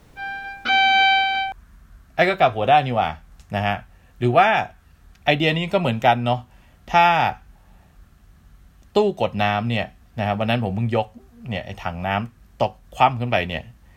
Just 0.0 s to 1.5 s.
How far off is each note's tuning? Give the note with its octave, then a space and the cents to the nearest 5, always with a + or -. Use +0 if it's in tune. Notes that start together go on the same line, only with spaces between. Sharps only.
G5 +10
G5 -20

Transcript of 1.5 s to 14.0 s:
ไอ้ก็กลับหัวด้านนี่ว่านะฮะหรือว่าไอเดียนี้ก็เหมือนกันเนาะถ้าตู้กดน้ำเนี่ยนะครับวันนั้นผมเพิ่งยกเนี่ยไอถังน้ำตกคว่ำขึ้นไปเนี่ย